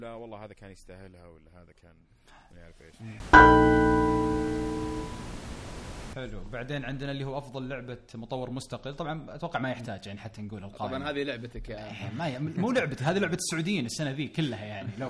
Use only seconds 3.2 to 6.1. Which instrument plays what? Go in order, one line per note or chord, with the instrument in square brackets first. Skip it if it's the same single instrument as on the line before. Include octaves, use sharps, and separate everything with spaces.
[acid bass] A#1 [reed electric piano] D#4 A4 G5 [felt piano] B5 F#6 G6